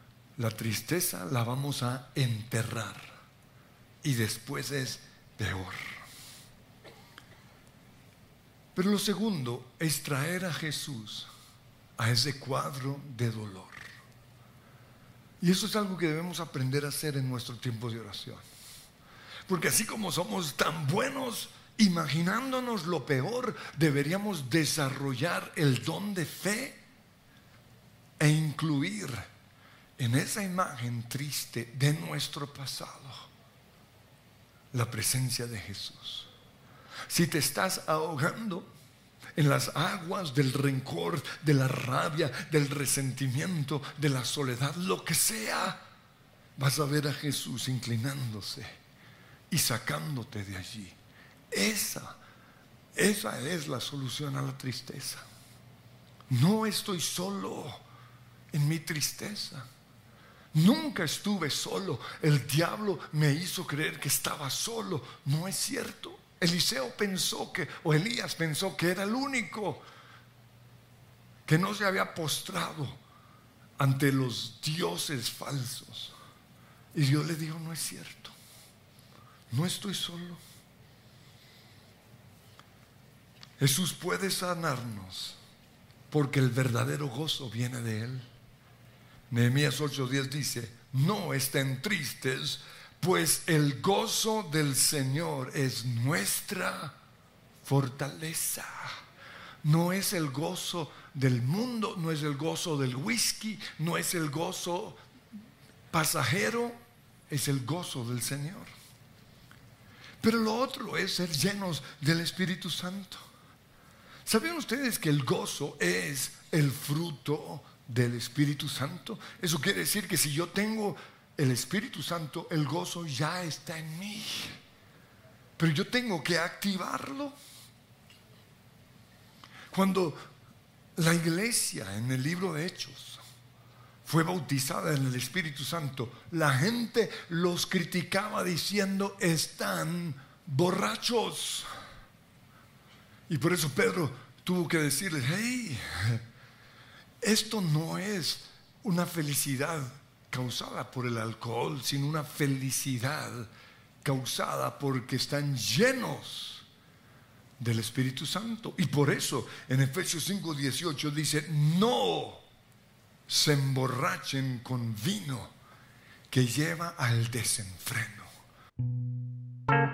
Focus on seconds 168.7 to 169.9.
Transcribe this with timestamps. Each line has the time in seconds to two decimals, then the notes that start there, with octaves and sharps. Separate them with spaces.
168.79 B2
169.68 C#3 A#3 A4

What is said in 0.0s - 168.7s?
la tristeza la vamos a enterrar y después es peor. Pero lo segundo es traer a Jesús a ese cuadro de dolor. Y eso es algo que debemos aprender a hacer en nuestro tiempo de oración. Porque así como somos tan buenos imaginándonos lo peor, deberíamos desarrollar el don de fe e incluir en esa imagen triste de nuestro pasado la presencia de Jesús. Si te estás ahogando en las aguas del rencor, de la rabia, del resentimiento, de la soledad, lo que sea, vas a ver a Jesús inclinándose y sacándote de allí. Esa, esa es la solución a la tristeza. No estoy solo en mi tristeza. Nunca estuve solo. El diablo me hizo creer que estaba solo. No es cierto. Eliseo pensó que, o Elías pensó que era el único que no se había postrado ante los dioses falsos. Y Dios le dijo, no es cierto. No estoy solo. Jesús puede sanarnos porque el verdadero gozo viene de Él. Nehemías 8:10 dice, no estén tristes, pues el gozo del Señor es nuestra fortaleza. No es el gozo del mundo, no es el gozo del whisky, no es el gozo pasajero, es el gozo del Señor. Pero lo otro es ser llenos del Espíritu Santo. ¿Saben ustedes que el gozo es el fruto del Espíritu Santo. Eso quiere decir que si yo tengo el Espíritu Santo, el gozo ya está en mí. Pero yo tengo que activarlo. Cuando la iglesia en el libro de Hechos fue bautizada en el Espíritu Santo, la gente los criticaba diciendo, están borrachos. Y por eso Pedro tuvo que decirles, hey, esto no es una felicidad causada por el alcohol, sino una felicidad causada porque están llenos del Espíritu Santo. Y por eso en Efesios 5:18 dice, no se emborrachen con vino que lleva al desenfreno